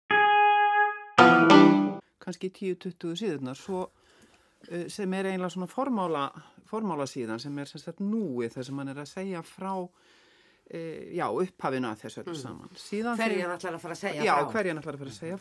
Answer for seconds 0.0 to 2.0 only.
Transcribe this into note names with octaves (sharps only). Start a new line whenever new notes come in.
G#4
E3 F3 B3 D#6 F6
G3 D4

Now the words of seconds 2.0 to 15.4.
kannski 10-20 síðunar svo sem er einlega svona formála, formála síðan sem er sérstaklega núið þar sem hann er að segja frá E, já, upphafinu að þessu öllu mm. saman mm. hverjan ætlar að fara að segja já, frá já, hverjan ætlar að fara að segja